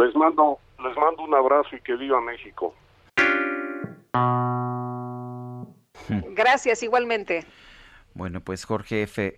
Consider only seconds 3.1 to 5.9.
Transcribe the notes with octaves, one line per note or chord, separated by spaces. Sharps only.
C#4 D4 F4 G4
B2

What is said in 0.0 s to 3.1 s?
Les mando, les mando un abrazo y que viva México.